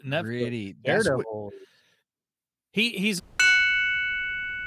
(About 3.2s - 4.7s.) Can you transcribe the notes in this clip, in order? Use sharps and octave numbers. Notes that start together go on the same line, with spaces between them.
F#6 C#7 E7 F#7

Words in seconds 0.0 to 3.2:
Netflix gritty. That's what- Daredevil. He he's